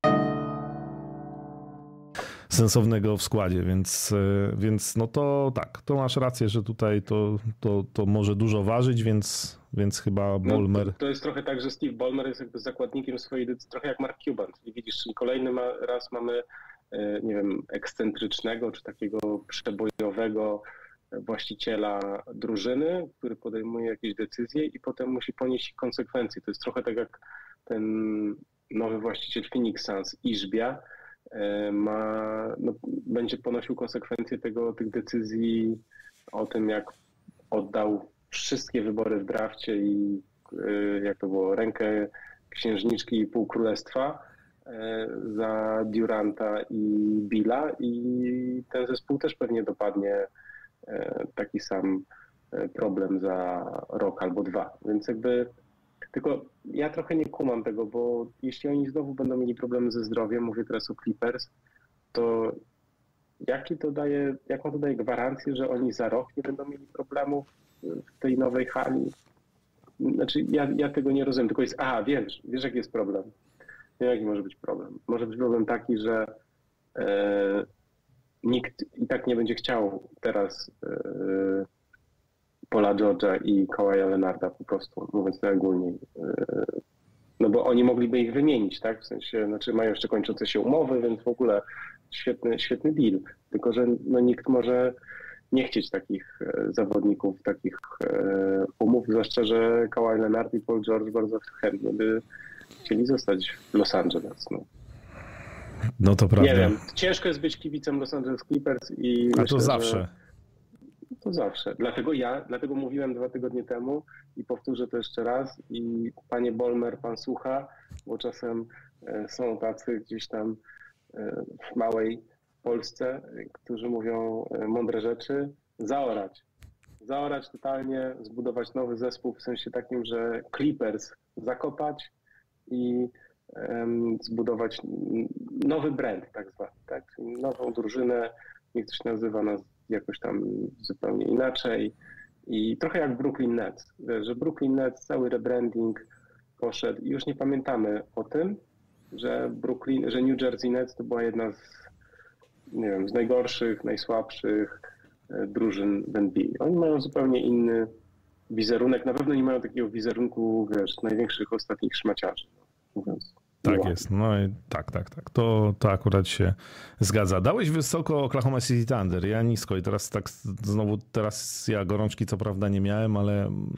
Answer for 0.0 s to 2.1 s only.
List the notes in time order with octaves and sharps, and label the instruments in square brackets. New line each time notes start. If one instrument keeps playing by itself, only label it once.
[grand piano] C2 A3 F#5 [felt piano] D3 [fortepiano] D#5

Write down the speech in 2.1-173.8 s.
sensownego w składzie, więc, więc no to tak, to masz rację, że tutaj to, to, to może dużo ważyć, więc, więc chyba Bolmer... No, to, to, jest trochę tak, że Steve Bolmer jest jakby zakładnikiem swojej decyzji, trochę jak Mark Cuban, czyli widzisz, czyli kolejny raz mamy, e, nie wiem, ekscentrycznego, czy takiego przebojowego właściciela drużyny, który podejmuje jakieś decyzje i potem musi ponieść konsekwencje. To jest trochę tak jak ten nowy właściciel Phoenix Suns, Iżbia, ma, no, będzie ponosił konsekwencje tego, tych decyzji o tym, jak oddał wszystkie wybory w drafcie i jak to było, rękę księżniczki i pół królestwa za Duranta i Billa i ten zespół też pewnie dopadnie taki sam problem za rok albo dwa. Więc jakby tylko ja trochę nie kumam tego, bo jeśli oni znowu będą mieli problemy ze zdrowiem, mówię teraz o Clippers, to jaki to daje, jaką to daje gwarancję, że oni za rok nie będą mieli problemów w tej nowej hali? Znaczy, ja, ja tego nie rozumiem, tylko jest, aha, wiesz, wiesz jaki jest problem. Jaki może być problem? Może być problem taki, że e, nikt i tak nie będzie chciał teraz e, Paula George'a i Kawaja Leonarda po prostu, mówiąc najogólniej. E, no bo oni mogliby ich wymienić, tak? W sensie, znaczy mają jeszcze kończące się umowy, więc w ogóle świetny, świetny deal. Tylko, że no, nikt może nie chcieć takich e, zawodników, takich e, umów, zwłaszcza, że Kawhi Leonard i Paul George bardzo chętnie by chcieli zostać w Los Angeles. No. No to prawda. Nie wiem, ciężko jest być kibicem Los Angeles Clippers i. A myślę, to zawsze. Że to zawsze. Dlatego ja, dlatego mówiłem dwa tygodnie temu i powtórzę to jeszcze raz i panie Bolmer, pan słucha, bo czasem e, są tacy gdzieś tam w małej Polsce, którzy mówią e, mądre rzeczy, zaorać. Zaorać totalnie, zbudować nowy zespół w sensie takim, że Clippers zakopać i um, zbudować nowy brand tak zwany, tak? nową drużynę, niech to się nazywa nas jakoś tam zupełnie inaczej. I trochę jak Brooklyn Nets, że Brooklyn Nets, cały rebranding poszedł i już nie pamiętamy o tym, że Brooklyn, że New Jersey Nets to była jedna z, nie wiem, z najgorszych, najsłabszych e, drużyn w NBA. Oni mają zupełnie inny wizerunek, na pewno nie mają takiego wizerunku, wiesz, największych ostatnich szmaciarzy, mówiąc tak jest, no i tak, tak, tak. To, to akurat się zgadza. Dałeś wysoko Oklahoma City Thunder, ja nisko i teraz tak znowu, teraz ja gorączki co prawda nie miałem, ale,